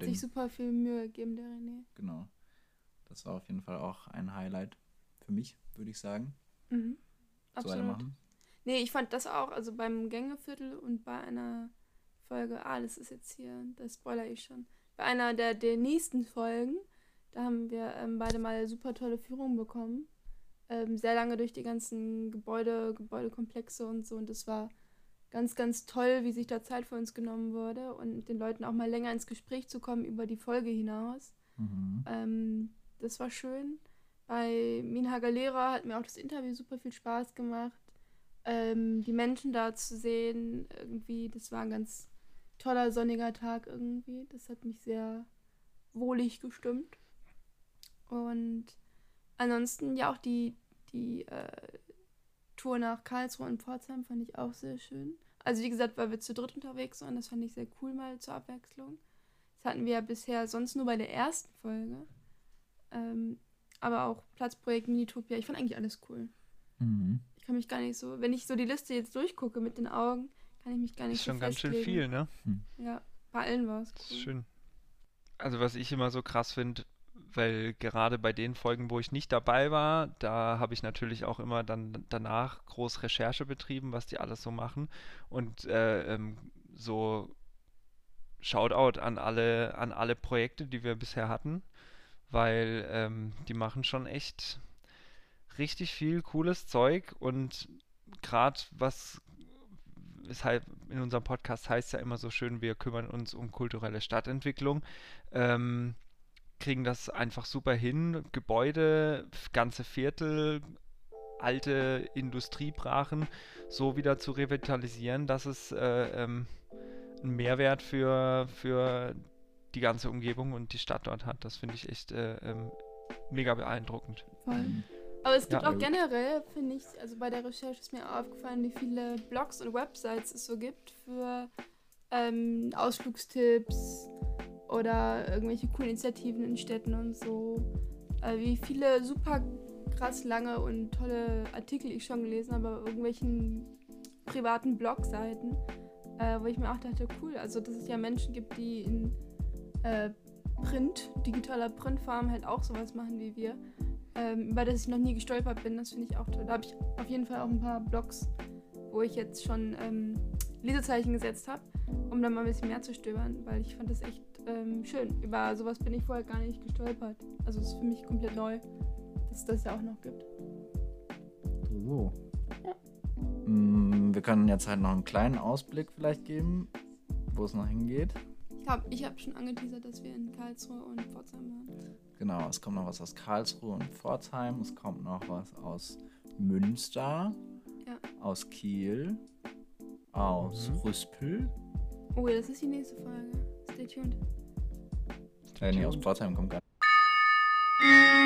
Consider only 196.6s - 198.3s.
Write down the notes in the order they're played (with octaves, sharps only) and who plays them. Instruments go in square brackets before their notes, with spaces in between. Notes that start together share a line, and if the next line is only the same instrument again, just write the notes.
[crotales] D#6 A6 C#7
[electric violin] C#4 A#6 [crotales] C7 C#7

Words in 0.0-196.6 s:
sich super viel Mühe gegeben, der René. Genau. Das war auf jeden Fall auch ein Highlight für mich, würde ich sagen. Mhm. So Absolut. weitermachen. Nee, ich fand das auch, also beim Gängeviertel und bei einer Folge, ah, das ist jetzt hier, das spoiler ich schon. Bei einer der, der nächsten Folgen, da haben wir ähm, beide mal super tolle Führungen bekommen. Ähm, sehr lange durch die ganzen Gebäude, Gebäudekomplexe und so. Und das war ganz, ganz toll, wie sich da Zeit für uns genommen wurde und den Leuten auch mal länger ins Gespräch zu kommen über die Folge hinaus. Mhm. Ähm, das war schön. Bei Minha Galera hat mir auch das Interview super viel Spaß gemacht. Ähm, die Menschen da zu sehen, irgendwie, das war ein ganz toller sonniger Tag irgendwie. Das hat mich sehr wohlig gestimmt. Und ansonsten ja auch die, die äh, Tour nach Karlsruhe und Pforzheim fand ich auch sehr schön. Also wie gesagt, weil wir zu dritt unterwegs waren, das fand ich sehr cool mal zur Abwechslung. Das hatten wir ja bisher sonst nur bei der ersten Folge. Ähm, aber auch Platzprojekt Minitopia, ich fand eigentlich alles cool. Mhm. Ich kann mich gar nicht so, wenn ich so die Liste jetzt durchgucke mit den Augen, kann ich mich gar nicht Ist so schon ganz schön viel, ne? Ja, bei allen war es Das ist cool. schön. Also was ich immer so krass finde, weil gerade bei den Folgen, wo ich nicht dabei war, da habe ich natürlich auch immer dann danach groß Recherche betrieben, was die alles so machen. Und äh, ähm, so Shoutout an alle, an alle Projekte, die wir bisher hatten, weil ähm, die machen schon echt richtig viel cooles Zeug und gerade was weshalb in unserem Podcast heißt ja immer so schön, wir kümmern uns um kulturelle Stadtentwicklung, ähm, kriegen das einfach super hin. Gebäude, ganze Viertel, alte Industriebrachen so wieder zu revitalisieren, dass es äh, ähm, einen Mehrwert für, für die ganze Umgebung und die Stadt dort hat. Das finde ich echt äh, ähm, mega beeindruckend. Voll. Aber es gibt Ja. auch generell, finde ich, also bei der Recherche ist mir aufgefallen, wie viele Blogs und Websites es so gibt für ähm, Ausflugstipps oder irgendwelche coolen Initiativen in Städten und so. Äh, wie viele super krass lange und tolle Artikel ich schon gelesen habe auf irgendwelchen privaten Blogseiten, äh, wo ich mir auch dachte, cool, also dass es ja Menschen gibt, die in äh, Print, digitaler Printform halt auch sowas machen wie wir ähm, über das ich noch nie gestolpert bin. Das finde ich auch toll. Da habe ich auf jeden Fall auch ein paar Blogs, wo ich jetzt schon ähm, Lesezeichen gesetzt habe, um dann mal ein bisschen mehr zu stöbern, weil ich fand das echt ähm, schön. Über sowas bin ich vorher gar nicht gestolpert. Also es ist für mich komplett neu, dass es das ja auch noch gibt. So. Mm, Wir können jetzt halt noch einen kleinen Ausblick vielleicht geben, wo es noch hingeht. Ich habe ich hab schon angeteasert, dass wir in Karlsruhe und Pforzheim waren. Genau, es kommt noch was aus Karlsruhe und Pforzheim, es kommt noch was aus Münster, Ja. aus Kiel, aus Mhm. Rüspel. Oh ja, das ist die nächste Folge. Stay tuned. Äh, nee, aus Pforzheim kommt gar